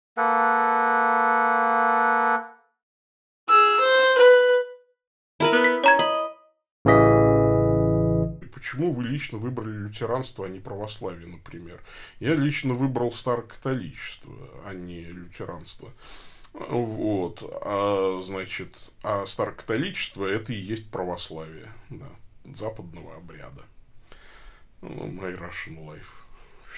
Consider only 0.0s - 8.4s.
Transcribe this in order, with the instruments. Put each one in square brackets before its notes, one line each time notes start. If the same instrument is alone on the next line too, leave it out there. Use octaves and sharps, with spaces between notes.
[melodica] A#3 A4 B4 F#5
[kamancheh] G#4 E6
C5
B4
[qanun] E4 A#4 B4
[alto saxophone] B3
[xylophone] B6
[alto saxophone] C#4 [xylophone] C#5 A#5 G#6
[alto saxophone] D#5 [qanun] B5
[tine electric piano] A1 C#3 E3 D#5 B6